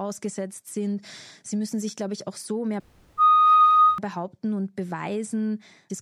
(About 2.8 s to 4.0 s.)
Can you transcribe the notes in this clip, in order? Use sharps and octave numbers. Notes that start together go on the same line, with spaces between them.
D#6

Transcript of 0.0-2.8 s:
ausgesetzt sind. Sie müssen sich, glaube ich, auch so mehr